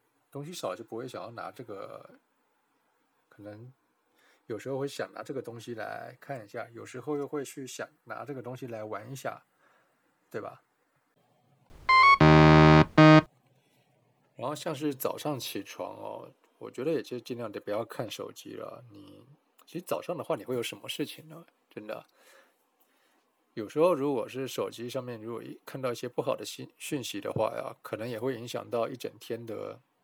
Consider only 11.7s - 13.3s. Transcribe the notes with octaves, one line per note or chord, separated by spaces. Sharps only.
C6
C#6
D#2
D#3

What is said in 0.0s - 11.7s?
东西少就不会想要拿这个，可能有时候会想拿这个东西来看一下，有时候又会去想拿这个东西来玩一下，对吧？